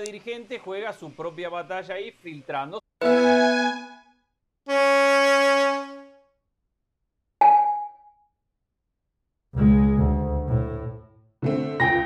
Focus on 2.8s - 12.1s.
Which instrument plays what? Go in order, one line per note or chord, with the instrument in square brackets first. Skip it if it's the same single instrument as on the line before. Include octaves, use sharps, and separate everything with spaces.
[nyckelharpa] B3 [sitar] E4 E5 [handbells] B4 [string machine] G#5
[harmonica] C#4
[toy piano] G#5
[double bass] C#2 G#3
D2
A2
[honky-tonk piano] D3 A3 C4
[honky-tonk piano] C#2 [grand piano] G5 A#6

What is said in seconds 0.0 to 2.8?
dirigente juega su propia batalla ahí, filtrando